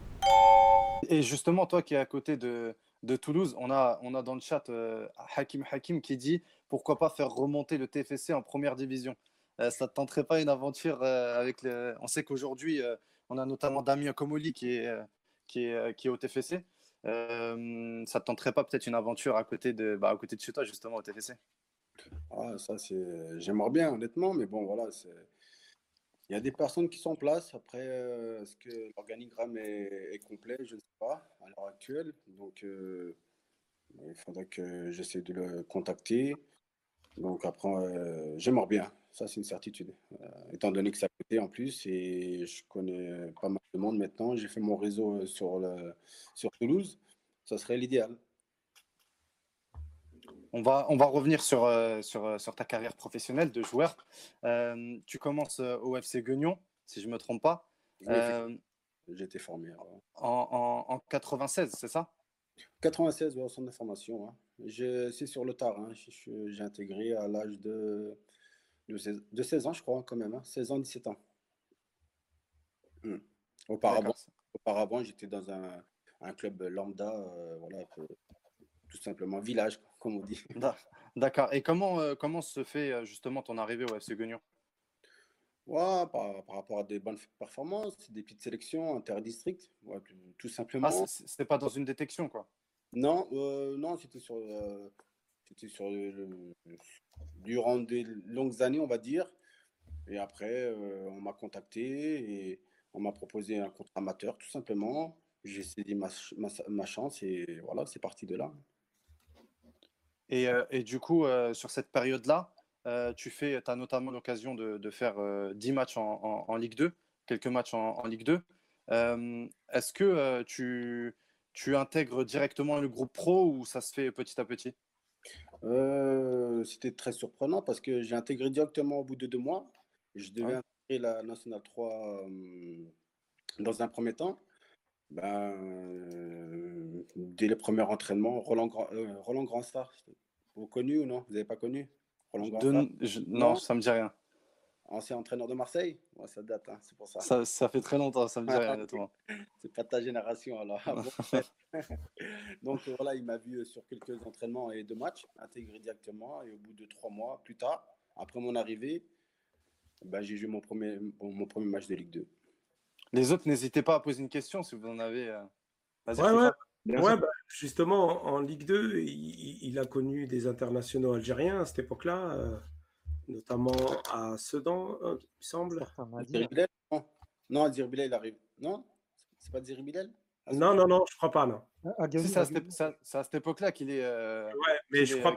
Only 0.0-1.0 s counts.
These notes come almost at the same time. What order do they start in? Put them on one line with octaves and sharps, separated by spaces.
G5 C#5 A5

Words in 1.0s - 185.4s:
justement, toi qui es à côté de, de Toulouse, on a, on a dans le chat euh, Hakim Hakim qui dit pourquoi pas faire remonter le TFC en première division. Euh, ça ne te tenterait pas une aventure euh, avec le... On sait qu'aujourd'hui, euh, on a notamment Damien Comoli qui est, qui est, au TFC. Ça ne te tenterait pas peut-être une aventure à côté de, bah, à côté de chez toi, justement, au TFC Ah, ça, c'est... J'aimerais bien, honnêtement, mais bon, voilà. Il y a des personnes qui sont en place. Après, est-ce que l'organigramme est, complet? Je ne sais pas, à l'heure actuelle. Donc, il faudrait que j'essaie de le contacter. Donc, après, euh, j'aimerais bien. Ça, c'est une certitude. Euh, étant donné que à côté en plus, et je connais pas mal de monde maintenant. J'ai fait mon réseau sur, le, sur Toulouse. Ça serait l'idéal. On va, on va revenir sur, euh, sur, euh, sur ta carrière professionnelle de joueur. Euh, tu commences euh, au FC Guignon, si je ne me trompe pas, Oui, euh, été formé. en, en, en 96, c'est ça? 96, ouais, au centre de formation. hein. Je- C'est sur le tard. hein. J'ai intégré à l'âge de, de, 16, de 16 ans, je crois, quand même. hein. 16 ans, 17 ans. Hmm. Auparavant, auparavant j'étais dans un, un club lambda, euh, voilà, que- tout simplement village, comme on dit. D'a- D'accord. Et comment, euh, comment se fait euh, justement ton arrivée au FC Guignon Ouais, par, par rapport à des bonnes performances, des petites sélections interdistricts, ouais, tout, simplement. Ah, c'était pas dans une détection, quoi. Non, euh, non, c'était sur, euh, sur le, le- durant des longues années, on va dire. Et après, euh, on m'a contacté et on m'a proposé un contrat amateur, tout simplement. J'ai saisi ma, ma, ma chance et voilà, c'est parti de là. Et, euh, et du coup, sur cette période-là, euh, tu fais, as notamment l'occasion de, de faire euh, 10 matchs en, en- en Ligue 2, quelques matchs en, en Ligue 2. Euh, Est-ce que euh, tu, tu intègres directement le groupe pro ou ça se fait petit à petit? Euh, c'était très surprenant parce que j'ai intégré directement au bout de deux mois. Je devais Ah. intégrer la Nationale 3 euh, dans un premier temps. Ben, euh, dès les premiers entraînements, Roland, Grand, euh, Roland Grandstar, vous connu ou non? Vous n'avez pas connu? Roland De- Grandstar, je- non, Non. ça me dit rien. ancien entraîneur de Marseille? Ouais, ça date, hein, c'est pour ça. Ça, ça fait très longtemps, ça me dit rien, honnêtement. C'est pas de ta génération alors. Donc euh, voilà, il m'a vu sur quelques entraînements et deux matchs, intégré directement. Et au bout de trois mois plus tard, après mon arrivée, ben, j'ai joué mon premier, mon, mon premier match de Ligue 2. Les autres, n'hésitez pas à poser une question si vous en avez. euh. Ouais, ouais. Bah, justement, en Ligue 2, il, il a connu des internationaux algériens à cette époque-là, euh, notamment à Sedan, euh, il me semble. Non, non Ziri Bilal, il arrive. Non? C'est pas Ah, c'est- Non, non, non, je crois pas, non. Ah, c'est à cette, époque-là qu'il est, euh, Ouais, mais je est- crois pas.